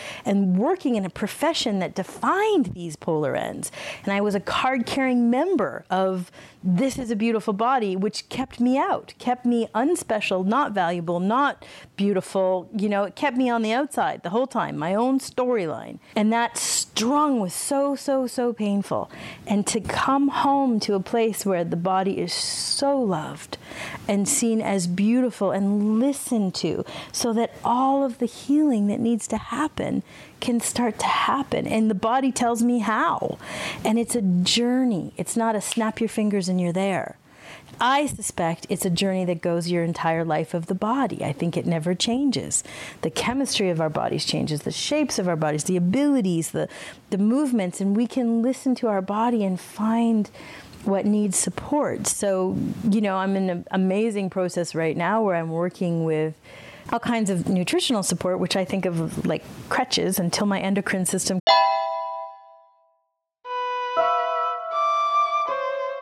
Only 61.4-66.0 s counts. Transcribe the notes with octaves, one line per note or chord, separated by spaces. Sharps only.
E5 G5 B5
B4
E5 F5 C#6
D6
C5 C#5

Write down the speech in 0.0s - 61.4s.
and working in a profession that defined these polar ends. And I was a card carrying member of This is a Beautiful Body, which kept me out, kept me unspecial, not valuable, not beautiful. You know, it kept me on the outside the whole time, my own storyline. And that strung was so, so, so painful. And to come home to a place where the body is so loved and seen as beautiful and listened to so that all of the healing that needs to happen can start to happen. And the body tells me how. And it's a journey, it's not a snap your fingers and you're there. I suspect it's a journey that goes your entire life of the body. I think it never changes. The chemistry of our bodies changes, the shapes of our bodies, the abilities, the, the movements, and we can listen to our body and find what needs support. So, you know, I'm in an amazing process right now where I'm working with all kinds of nutritional support, which I think of like crutches until my endocrine system